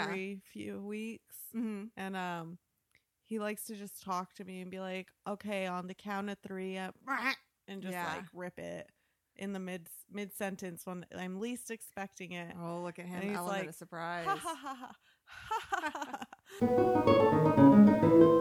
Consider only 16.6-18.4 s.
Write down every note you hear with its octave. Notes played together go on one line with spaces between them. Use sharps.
B3
F#4
D#4
C#5
A4
D#3
D#4
C#3
G#3
D#4
E3
C5